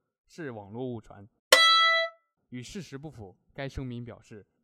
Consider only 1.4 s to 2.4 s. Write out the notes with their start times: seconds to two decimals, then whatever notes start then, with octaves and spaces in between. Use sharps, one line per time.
1.53 E5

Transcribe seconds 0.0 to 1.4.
是网络误传。